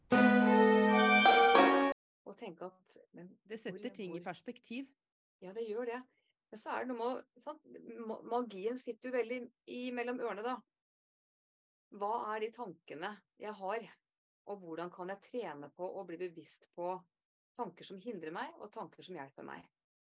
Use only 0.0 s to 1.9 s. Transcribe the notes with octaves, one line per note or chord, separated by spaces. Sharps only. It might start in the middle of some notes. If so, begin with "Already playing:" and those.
G#3 B3 B4
A4 D#5
F#5 D6 G6
A#4 G5
C#4 F#4 C#5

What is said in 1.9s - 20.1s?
og tenke at men, Det setter hvor, ting hvor... i perspektiv. Ja, det gjør det. Men så er det noe med? Magien sitter jo veldig i mellom ørene, da. Hva er de tankene jeg har, og hvordan kan jeg trene på å bli bevisst på tanker som hindrer meg, og tanker som hjelper meg.